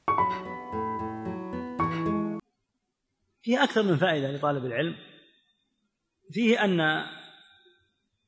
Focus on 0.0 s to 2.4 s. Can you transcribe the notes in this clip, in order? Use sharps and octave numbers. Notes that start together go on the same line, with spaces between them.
C#6
F#3 B5
B3
A2
A2
F#3
B3
E3 C#6
G#3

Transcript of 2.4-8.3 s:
فيه أكثر من فائدة لطالب العلم. فيه أن